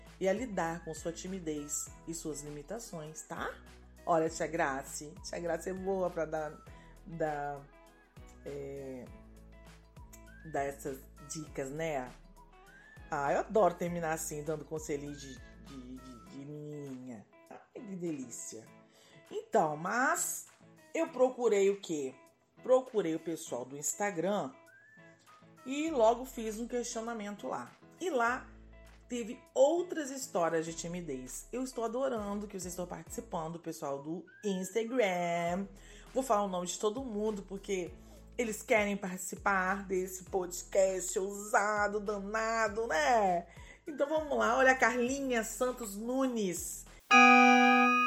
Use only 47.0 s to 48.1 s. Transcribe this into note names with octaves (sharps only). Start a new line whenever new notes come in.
B3 G5 D#6 G#6 D#7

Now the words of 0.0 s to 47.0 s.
e a lidar com sua timidez e suas limitações, tá? Olha, tia Grace, tia Grace é boa para dar, dar, é, dar essas dicas, né? Ah, eu adoro terminar assim, dando conselhinho de, de, de, de menininha. Ai, que delícia. Então, mas eu procurei o que? Procurei o pessoal do Instagram e logo fiz um questionamento lá. E lá teve outras histórias de timidez. Eu estou adorando que vocês estão participando, pessoal do Instagram. Vou falar o nome de todo mundo porque eles querem participar desse podcast ousado, danado, né? Então vamos lá. Olha a Carlinha Santos Nunes.